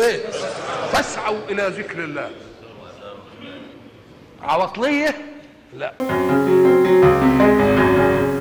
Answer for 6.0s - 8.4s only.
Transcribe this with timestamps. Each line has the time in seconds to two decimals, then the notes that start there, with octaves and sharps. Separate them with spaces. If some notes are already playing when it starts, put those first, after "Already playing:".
Already playing: C4
6.09 F#2
6.29 C#3
6.47 F#3
6.65 C4
6.84 F#3
7.02 C#2
7.21 C3
7.40 G#3
7.59 G#1
7.77 F#2
7.96 C#3
8.14 C#3